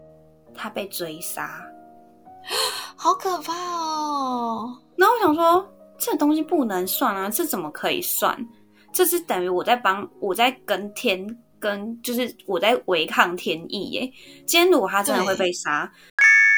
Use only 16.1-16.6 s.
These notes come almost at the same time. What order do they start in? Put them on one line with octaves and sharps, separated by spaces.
G#6 C#7 A6